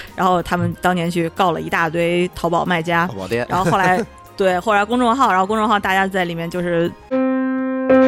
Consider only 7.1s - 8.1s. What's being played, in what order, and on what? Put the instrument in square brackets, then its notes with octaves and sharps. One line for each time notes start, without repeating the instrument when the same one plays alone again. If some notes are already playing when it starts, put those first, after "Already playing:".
Already playing: [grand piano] C4
C4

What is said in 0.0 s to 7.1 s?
然后他们当年去告了一大堆淘宝卖家淘，宝店，然后后来对，后来公众号，然后公众号大家在里面就是。